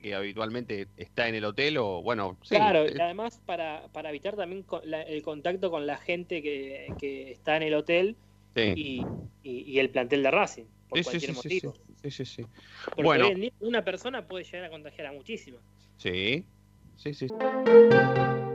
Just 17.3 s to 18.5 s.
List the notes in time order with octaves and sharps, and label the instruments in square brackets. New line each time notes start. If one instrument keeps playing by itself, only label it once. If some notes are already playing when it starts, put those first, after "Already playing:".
Already playing: [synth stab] A3
C4
A3 A#4
C3 G4
C3 G4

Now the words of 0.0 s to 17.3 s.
que habitualmente está en el hotel o, bueno, sí, claro, y además para, para evitar también con la- el contacto con la gente que, que está en el hotel sí. y, y- y el plantel de Racing, por Sí, sí, cualquier sí, sí, motivo. sí, sí, sí. Porque Bueno, hoy en día una persona puede llegar a contagiar a muchísimas. sí, sí, sí,